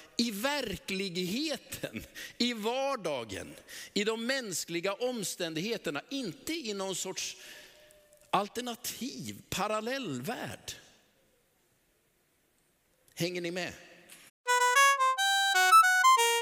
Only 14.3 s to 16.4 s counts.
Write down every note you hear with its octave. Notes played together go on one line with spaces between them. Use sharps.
B4
B4
C#5
C5
G5
F#4
E6
F#5
C6
A#4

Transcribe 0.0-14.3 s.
i verkligheten, i vardagen, i de mänskliga omständigheterna, inte i någon sorts alternativ, parallellvärld. Hänger ni med?